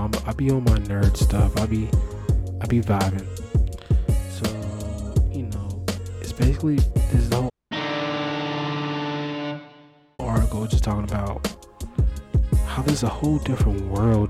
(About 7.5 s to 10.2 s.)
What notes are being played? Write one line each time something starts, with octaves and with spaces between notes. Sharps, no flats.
D3 D#4